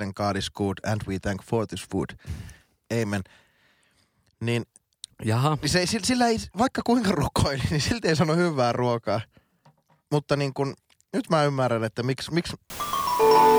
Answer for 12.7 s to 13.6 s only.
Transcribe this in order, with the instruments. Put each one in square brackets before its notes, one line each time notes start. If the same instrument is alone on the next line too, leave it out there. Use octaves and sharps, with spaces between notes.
[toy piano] D6
C#6
B5
[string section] E3 B3 D4 F#4 [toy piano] A4 A5
[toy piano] B5
A4 A5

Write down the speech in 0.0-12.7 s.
and God is good and we thank for this food. Amen. niin, Jaha. niin se, sillä, sillä ei, vaikka kuinka rukoili, niin silti ei sano hyvää ruokaa. Mutta niin kun, nyt mä ymmärrän, että miksi, miksi